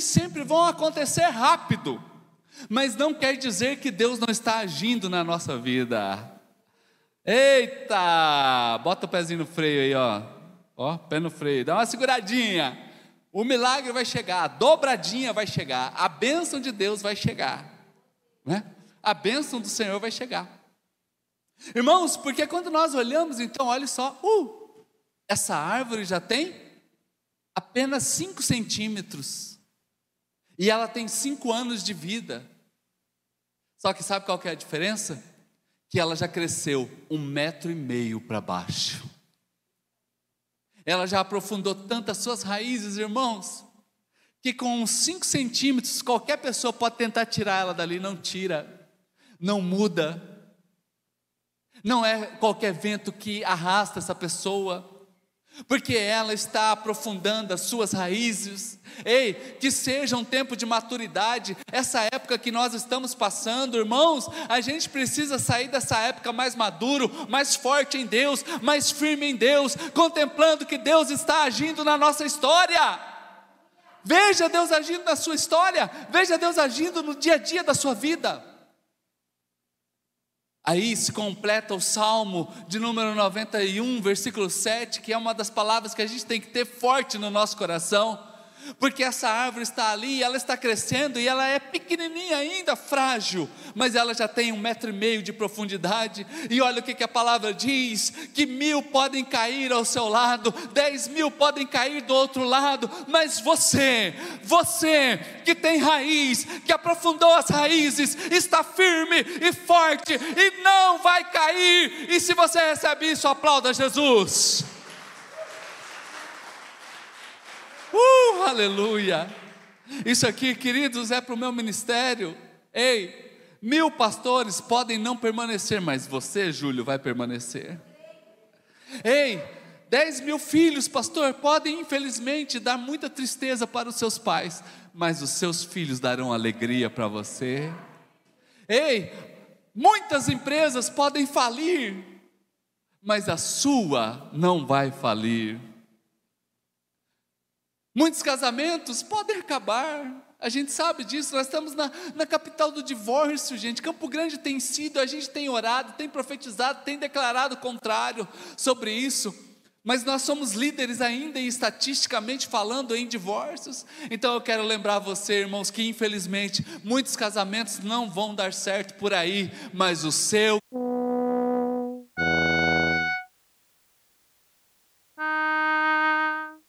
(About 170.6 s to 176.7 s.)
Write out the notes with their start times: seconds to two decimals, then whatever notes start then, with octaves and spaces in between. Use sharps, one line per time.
170.74 B3
172.18 E2 F#5
175.20 D#4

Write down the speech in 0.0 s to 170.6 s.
sempre vão acontecer rápido, mas não quer dizer que Deus não está agindo na nossa vida. Eita! Bota o pezinho no freio aí, ó. Ó, pé no freio, dá uma seguradinha. O milagre vai chegar, a dobradinha vai chegar, a bênção de Deus vai chegar, né? A bênção do Senhor vai chegar. Irmãos, porque quando nós olhamos, então, olha só, uh, essa árvore já tem apenas 5 centímetros, e ela tem 5 anos de vida. Só que sabe qual que é a diferença? Que ela já cresceu um metro e meio para baixo. Ela já aprofundou tantas suas raízes, irmãos, que com uns 5 centímetros qualquer pessoa pode tentar tirar ela dali, não tira, não muda. Não é qualquer vento que arrasta essa pessoa, porque ela está aprofundando as suas raízes. Ei, que seja um tempo de maturidade, essa época que nós estamos passando, irmãos, a gente precisa sair dessa época mais maduro, mais forte em Deus, mais firme em Deus, contemplando que Deus está agindo na nossa história. Veja Deus agindo na sua história, veja Deus agindo no dia a dia da sua vida. Aí se completa o Salmo de número 91, versículo 7, que é uma das palavras que a gente tem que ter forte no nosso coração porque essa árvore está ali, ela está crescendo e ela é pequenininha ainda, frágil, mas ela já tem um metro e meio de profundidade. E olha o que, que a palavra diz: que mil podem cair ao seu lado, dez mil podem cair do outro lado, mas você, você que tem raiz, que aprofundou as raízes, está firme e forte e não vai cair. E se você recebe isso, aplauda Jesus. Uh, aleluia! Isso aqui, queridos, é para o meu ministério. Ei, mil pastores podem não permanecer, mas você, Júlio, vai permanecer. Ei, dez mil filhos, pastor, podem infelizmente dar muita tristeza para os seus pais, mas os seus filhos darão alegria para você. Ei, muitas empresas podem falir, mas a sua não vai falir. Muitos casamentos podem acabar, a gente sabe disso, nós estamos na, na capital do divórcio, gente. Campo Grande tem sido, a gente tem orado, tem profetizado, tem declarado o contrário sobre isso. Mas nós somos líderes ainda e estatisticamente falando em divórcios. Então eu quero lembrar você, irmãos, que infelizmente muitos casamentos não vão dar certo por aí, mas o seu